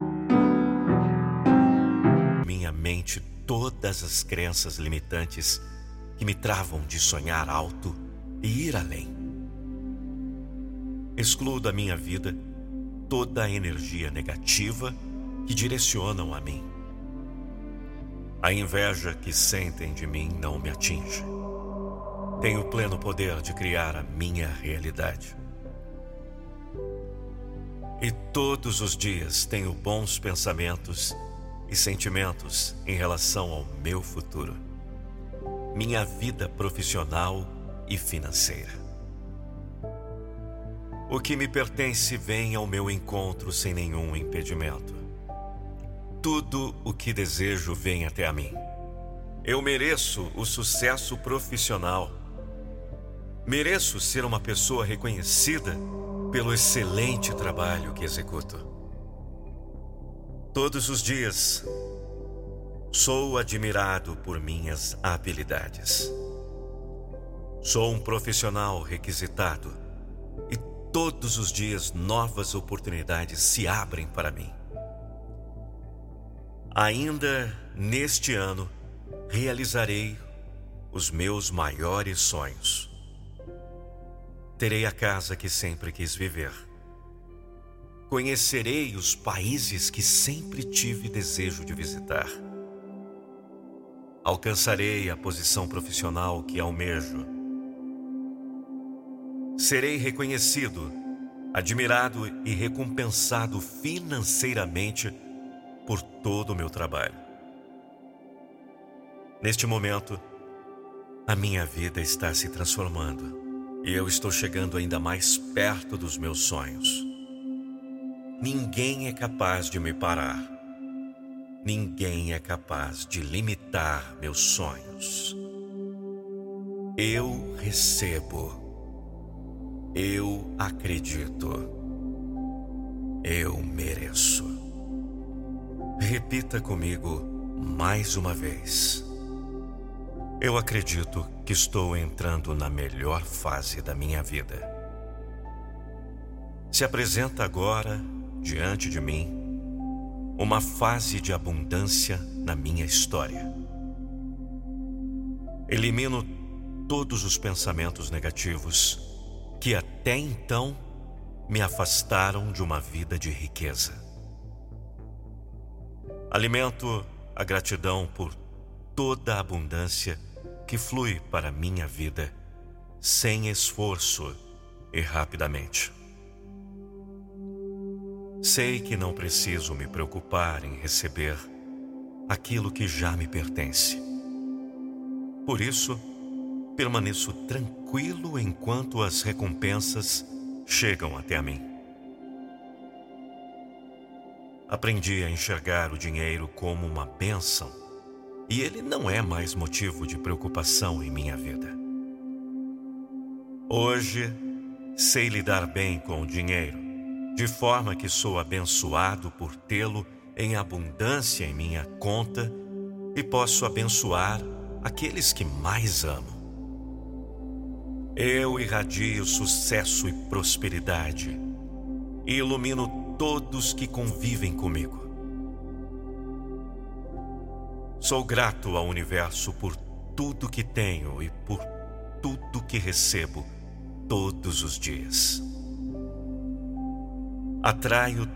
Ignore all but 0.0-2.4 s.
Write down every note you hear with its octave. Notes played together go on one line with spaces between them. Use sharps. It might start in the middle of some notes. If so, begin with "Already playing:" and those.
Already playing: D#2 D#3 F#3
D2 D3 F#3 B3
E2 B2 F#3
G#2 D#3 F#3 C4
C#2 C3 E3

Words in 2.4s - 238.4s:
minha mente todas as crenças limitantes que me travam de sonhar alto e ir além. Excluo da minha vida toda a energia negativa que direcionam a mim. A inveja que sentem de mim não me atinge. Tenho pleno poder de criar a minha realidade. E todos os dias tenho bons pensamentos e sentimentos em relação ao meu futuro, minha vida profissional e financeira. O que me pertence vem ao meu encontro sem nenhum impedimento. Tudo o que desejo vem até a mim. Eu mereço o sucesso profissional. Mereço ser uma pessoa reconhecida pelo excelente trabalho que executo. Todos os dias, sou admirado por minhas habilidades. Sou um profissional requisitado e todos os dias novas oportunidades se abrem para mim. Ainda neste ano, realizarei os meus maiores sonhos. Terei a casa que sempre quis viver. Conhecerei os países que sempre tive desejo de visitar. Alcançarei a posição profissional que almejo. Serei reconhecido, admirado e recompensado financeiramente por todo o meu trabalho. Neste momento, a minha vida está se transformando e eu estou chegando ainda mais perto dos meus sonhos. Ninguém é capaz de me parar. Ninguém é capaz de limitar meus sonhos. Eu recebo. Eu acredito. Eu mereço. Repita comigo mais uma vez. Eu acredito que estou entrando na melhor fase da minha vida. Se apresenta agora, diante de mim, uma fase de abundância na minha história. Elimino todos os pensamentos negativos que até então me afastaram de uma vida de riqueza. Alimento a gratidão por toda a abundância que flui para minha vida, sem esforço e rapidamente. Sei que não preciso me preocupar em receber aquilo que já me pertence. Por isso, permaneço tranquilo enquanto as recompensas chegam até mim. Aprendi a enxergar o dinheiro como uma bênção e ele não é mais motivo de preocupação em minha vida. Hoje, sei lidar bem com o dinheiro, de forma que sou abençoado por tê-lo em abundância em minha conta e posso abençoar aqueles que mais amo. Eu irradio sucesso e prosperidade ilumino todos que convivem comigo. Sou grato ao universo por tudo que tenho e por tudo que recebo todos os dias. Atraio